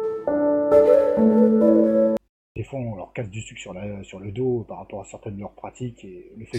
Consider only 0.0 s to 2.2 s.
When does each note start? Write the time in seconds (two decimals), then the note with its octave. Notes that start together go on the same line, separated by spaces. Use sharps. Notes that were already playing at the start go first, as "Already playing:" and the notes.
Already playing: A4
0.27 D4
0.72 A4 D5
0.86 B4
0.94 C#5
1.16 A3 B4
1.30 A4
1.38 B4
1.61 E4 D5
1.68 C#5
1.76 B4
1.83 C#5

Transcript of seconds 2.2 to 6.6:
des fois, on leur casse du sucre sur, la, sur le dos par rapport à certaines de leurs pratiques et le fait.